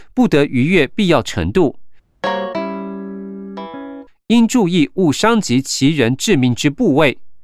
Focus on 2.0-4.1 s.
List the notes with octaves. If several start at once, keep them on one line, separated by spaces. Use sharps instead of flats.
G3 A#3 F#4 C5 C#5
G3 C#4 E4
E3
C#4